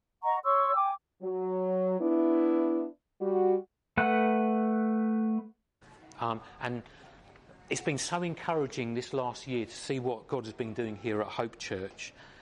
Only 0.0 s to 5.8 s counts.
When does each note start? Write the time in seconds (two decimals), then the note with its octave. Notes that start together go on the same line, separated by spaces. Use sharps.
0.23 D#5 F#5 A#5 C#6
0.44 C#5 C6 C#6 E6
0.74 G5 G#5 D6
1.22 F#3
2.00 B3 D4 E4
3.21 G3 F#4
3.97 A3 B4 F#5